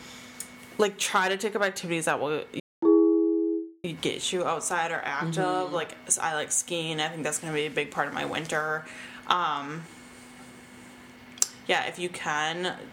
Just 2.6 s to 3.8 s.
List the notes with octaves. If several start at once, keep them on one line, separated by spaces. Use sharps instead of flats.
E4 G#4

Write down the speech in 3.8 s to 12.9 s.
get you outside or active. Mm-hmm. Like I like skiing. I think that's going to be a big part of my winter. Um, yeah, if you can,